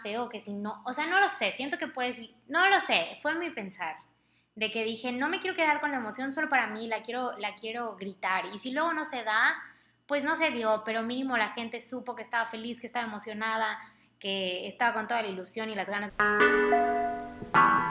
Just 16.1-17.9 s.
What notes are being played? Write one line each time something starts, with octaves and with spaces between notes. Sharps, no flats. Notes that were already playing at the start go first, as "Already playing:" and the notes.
G#3
B3 D4 G#4 A4
F5
E3 G3 B3 A5 B5 C#6